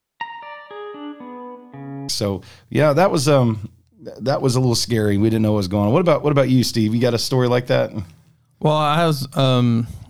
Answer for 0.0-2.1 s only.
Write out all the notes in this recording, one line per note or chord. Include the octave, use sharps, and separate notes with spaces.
A#5
D5
G#4
D4
B3
C#3